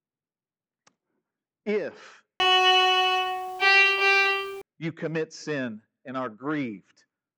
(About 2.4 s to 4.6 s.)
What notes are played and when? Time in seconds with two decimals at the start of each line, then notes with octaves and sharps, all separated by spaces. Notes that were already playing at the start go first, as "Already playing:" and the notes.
Already playing: F#4
3.60 G4
3.99 G4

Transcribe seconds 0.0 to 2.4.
if